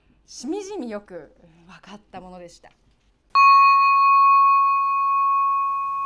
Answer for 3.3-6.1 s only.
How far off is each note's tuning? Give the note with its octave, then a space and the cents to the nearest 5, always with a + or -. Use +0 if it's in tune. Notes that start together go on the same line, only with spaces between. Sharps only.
C#6 -10